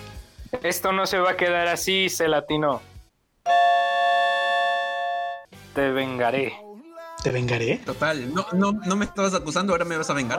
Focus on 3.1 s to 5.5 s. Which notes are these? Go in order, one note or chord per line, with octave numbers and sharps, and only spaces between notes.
C#5 F5 A5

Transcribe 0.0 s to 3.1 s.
Esto no se va a quedar así, Celatino.